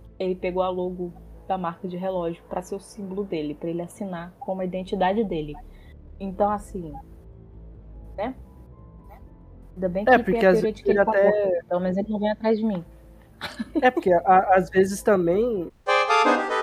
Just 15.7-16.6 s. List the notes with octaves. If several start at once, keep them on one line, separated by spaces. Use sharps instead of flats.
G#4 C5 D5 G5
G#4 A4 F5 A5 D6 D#6
B3 D4 D#4 G#4 C5
G4
G4 A4 B4 D#5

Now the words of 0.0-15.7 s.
ele pegou a logo da marca de relógio para ser o símbolo dele, para ele assinar como a identidade dele. Então, assim, né? Ainda bem que é, porque tem a teoria de que ele, tá até... pelo menos ele não vem atrás de mim. É, porque a, às vezes também